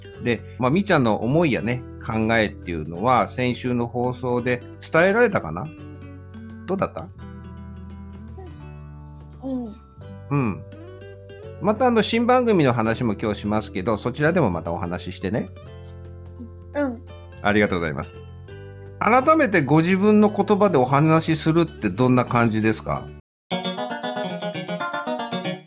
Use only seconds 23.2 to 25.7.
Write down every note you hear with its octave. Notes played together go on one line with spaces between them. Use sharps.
F#3 A#3
F#3 A#3
G#3 B3
A#3 D4
G#3 B3
G#3 B3
F#3
F3 G#3
F3 G#3
D#3 F#3
F3 G#3
D4 F4
D4 F4
B3 D#4
A#3 D4
F#3 A#3
D#3 F#3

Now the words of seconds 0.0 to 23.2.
で、まあ、みちゃんの思いやね、考えっていうのは、先週の放送で伝えられたかな？どうだった？うん。うん。またあの新番組の話も今日しますけど、そちらでもまたお話ししてね。うん。ありがとうございます。改めてご自分の言葉でお話しするってどんな感じですか？